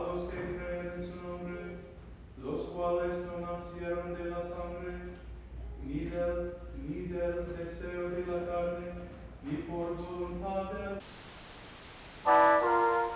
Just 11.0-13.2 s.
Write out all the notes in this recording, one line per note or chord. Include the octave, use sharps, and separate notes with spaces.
B3 E4 D5 F#5 A5
F4 A#4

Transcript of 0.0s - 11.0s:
los que creen en su nombre, los cuales no nacieron de la sangre, ni del, ni del deseo de la carne, ni por voluntad del